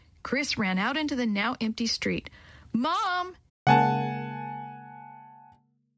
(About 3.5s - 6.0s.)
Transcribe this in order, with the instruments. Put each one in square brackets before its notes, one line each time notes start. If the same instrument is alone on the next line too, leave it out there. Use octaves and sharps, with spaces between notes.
[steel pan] C#3 G#3 A#3 [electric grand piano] F#5 G#5 A5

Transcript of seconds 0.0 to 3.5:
Chris ran out into the now empty street. Mom!